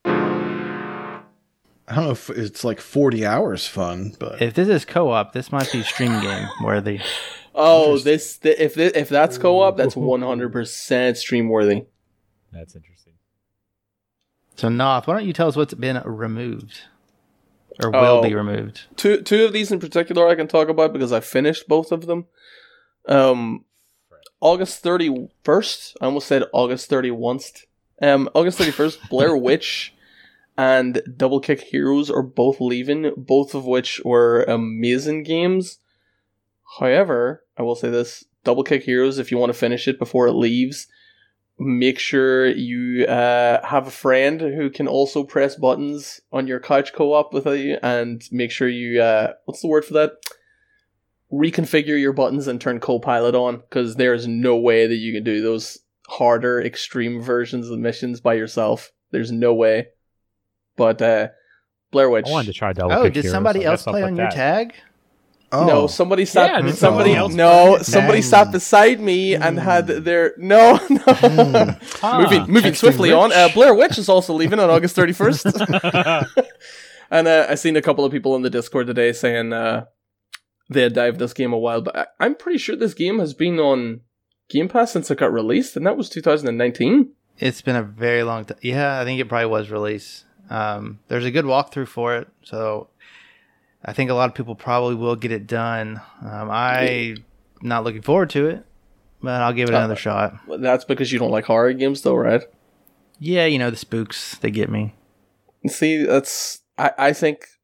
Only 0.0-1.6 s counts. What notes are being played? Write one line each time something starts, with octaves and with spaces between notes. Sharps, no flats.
G#2 B2 D3 F3 G#3 F4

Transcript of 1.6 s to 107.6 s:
I don't know if it's like 40 hours fun, but If this is co op, this might be stream game worthy. Oh, this th- if th- if that's co-op, that's 100% stream worthy. That's interesting. So, Noth, why don't you tell us what's been removed? Or will Oh. be removed? Two two of these in particular I can talk about because I finished both of them. Um August 31st, I almost said August 31st. Um August 31st, Blair Witch and Double Kick Heroes are both leaving, both of which were amazing games. However, I will say this, Double Kick Heroes if you want to finish it before it leaves, make sure you uh, have a friend who can also press buttons on your couch co-op with you and make sure you uh, what's the word for that reconfigure your buttons and turn copilot on because there's no way that you can do those harder extreme versions of the missions by yourself there's no way but uh blair witch I wanted to try double. Oh, Kick did Heroes, somebody so I else play put on your that. tag? Oh, no somebody sat Yeah, did somebody somebody else no somebody Dang. sat beside me and had Hmm. their no no Ah. moving moving Texting swiftly on. Uh, Blair Witch is also leaving on August thirty first, and uh, I seen a couple of people in the Discord today saying uh, they had dived this game a while, but I- I'm pretty sure this game has been on Game Pass since it got released, and that was 2019. It's been a very long time. Yeah, I think it probably was released. Um, there's a good walkthrough for it, so I think a lot of people probably will get it done. Um, I not looking forward to it, but I'll give it Uh, another shot. That's because you don't like horror games, though, right? Yeah, you know the spooks they get me. See, that's I, I think